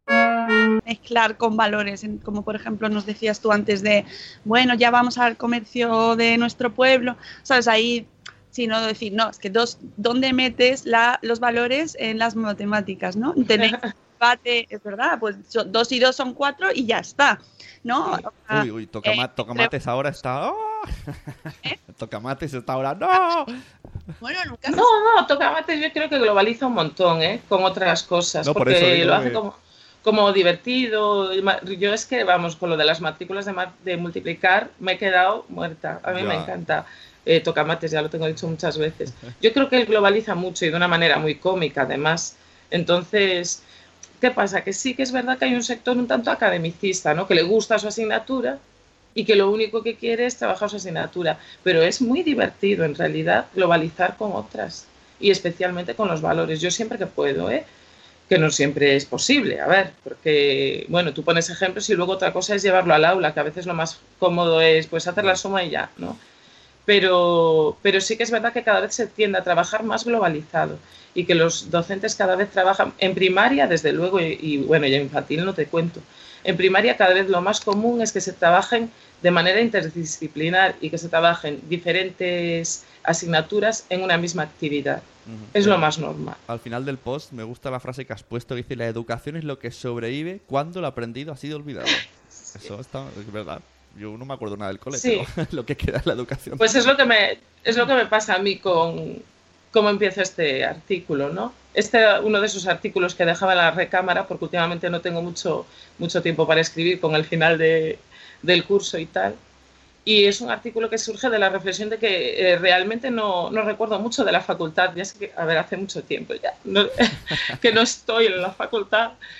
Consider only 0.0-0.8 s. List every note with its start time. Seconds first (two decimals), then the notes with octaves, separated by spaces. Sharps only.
0.09 A#3 C#5
0.49 A3 A#4